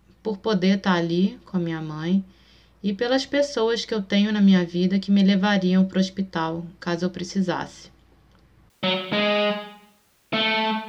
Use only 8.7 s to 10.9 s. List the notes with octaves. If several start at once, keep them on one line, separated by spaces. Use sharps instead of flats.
F#3
G#3
A3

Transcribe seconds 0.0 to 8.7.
por poder estar tá ali com a minha mãe e pelas pessoas que eu tenho na minha vida que me levariam para o hospital caso eu precisasse.